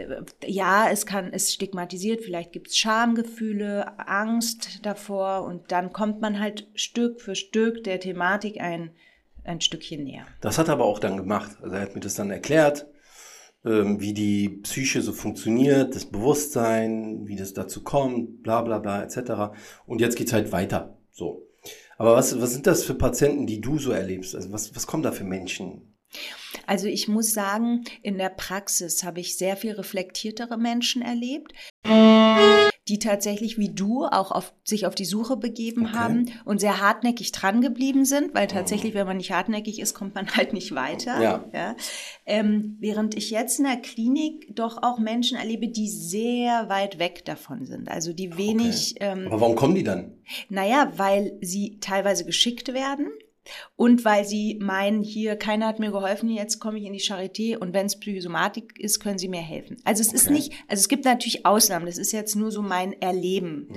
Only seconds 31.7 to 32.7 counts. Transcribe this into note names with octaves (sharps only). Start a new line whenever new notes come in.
A3
G#4